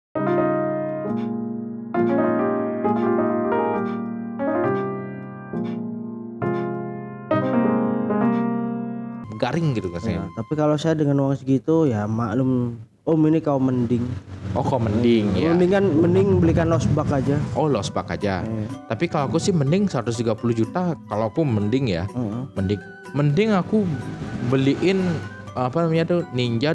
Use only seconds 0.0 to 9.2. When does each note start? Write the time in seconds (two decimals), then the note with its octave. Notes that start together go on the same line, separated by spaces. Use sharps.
0.15 C#3 G3 D#4
0.27 F4
0.38 D#4
1.05 A#2 G#3
1.94 A#2 F3 G#3 F4
2.09 C#4
2.18 D#4
2.24 F4
2.39 G4
2.84 A#2 G#3 G#4
2.96 F4
3.03 G4
3.06 F4
3.18 D#4
3.29 F4
3.44 G4
3.52 A#4
3.58 G#4
3.73 A#2 G3 G4
4.39 C#4
4.47 D#4
4.55 F4
4.64 C3 G3 G4
5.53 A#2 F3 G#3
6.41 C3 F3 G#3 F4
7.31 G3 D#4
7.33 C3
7.42 C4
7.53 A#3
7.64 G#3
8.10 G#3
8.21 C3 G3 A#3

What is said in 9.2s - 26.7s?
garing gitu Ya, rasanya. tapi kalau saya dengan uang segitu ya maklum Om ini kau mending. Oh kok mending ya. Mending kan mending belikan losbak aja. Oh lost back aja. Eh, Tapi kalau aku sih mending 130 juta. Kalau aku mending ya, heeh. mending mending aku beliin apa namanya tuh Ninja